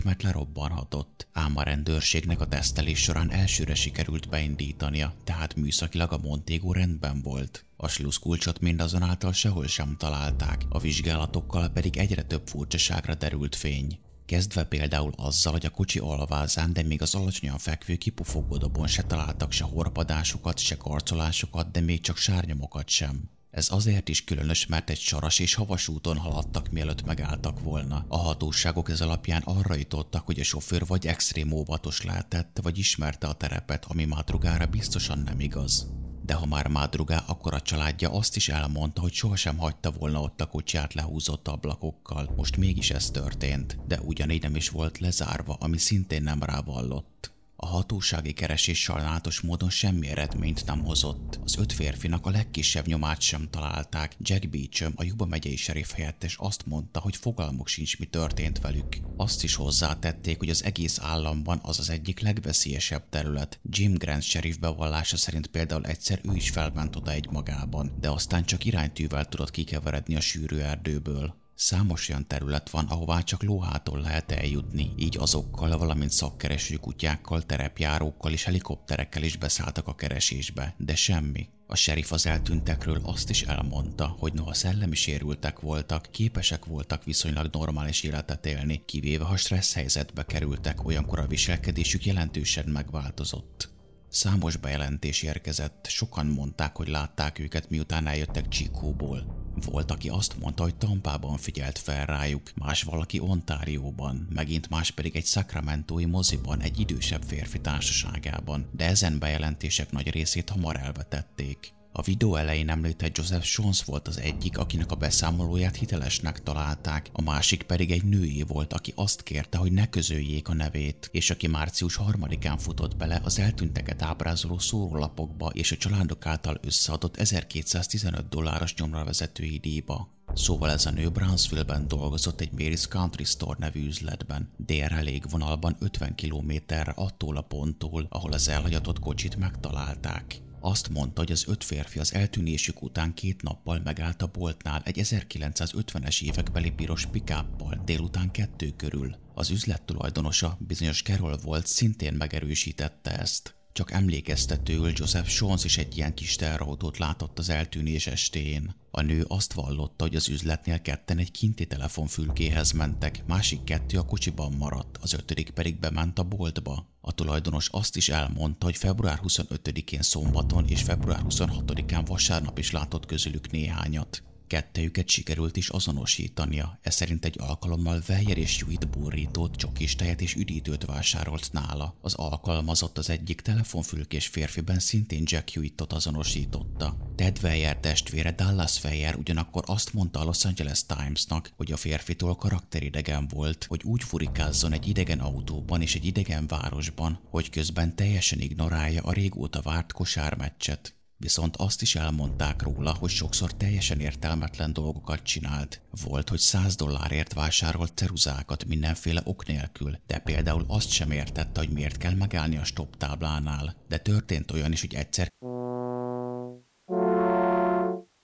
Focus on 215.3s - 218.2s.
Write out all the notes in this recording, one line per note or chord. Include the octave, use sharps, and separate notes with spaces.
B2
F#3 A3 F4